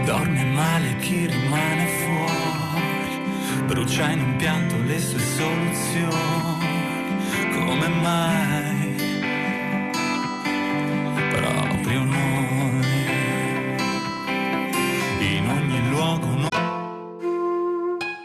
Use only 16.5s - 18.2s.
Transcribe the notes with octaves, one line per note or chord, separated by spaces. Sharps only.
F3 A3 B4
F4
G#5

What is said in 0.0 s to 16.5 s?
dorme male, chi rimane fuori, brucia in un pianto le sue soluzioni. Come mai? Proprio noi.